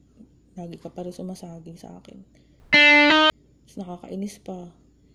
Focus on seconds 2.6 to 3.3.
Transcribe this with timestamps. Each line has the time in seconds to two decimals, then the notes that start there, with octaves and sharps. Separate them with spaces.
2.74 D4
3.10 D#4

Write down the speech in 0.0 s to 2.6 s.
Lagi ka pa rin sumasagi sa akin.